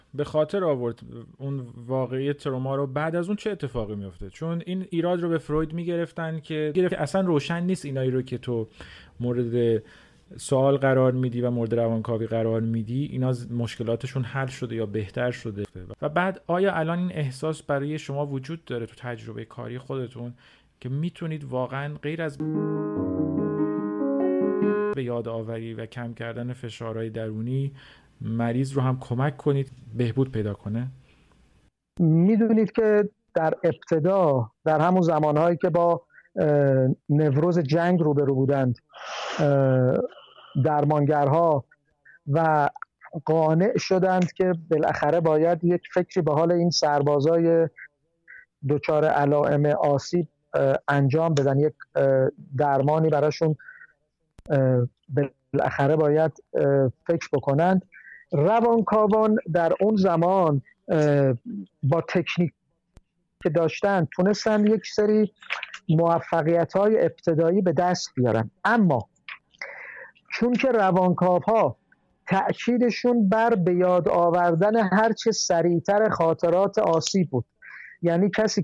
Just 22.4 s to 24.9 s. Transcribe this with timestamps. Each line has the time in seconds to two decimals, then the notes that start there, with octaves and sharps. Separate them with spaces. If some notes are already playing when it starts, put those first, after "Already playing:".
Already playing: D#3
22.54 G#3
22.75 D#4
22.96 F#2
23.17 D#3
23.37 G#3
23.58 D#4
23.78 G#3
23.99 C#4
24.20 F#4
24.41 G#3
24.62 G#3